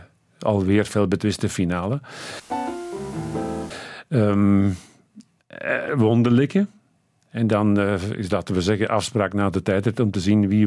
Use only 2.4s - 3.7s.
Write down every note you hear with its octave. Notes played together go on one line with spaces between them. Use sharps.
B3 C#4 F#5 A5
F4
C#2 G3
D#2 A2
E1 A3 C4 E4 G5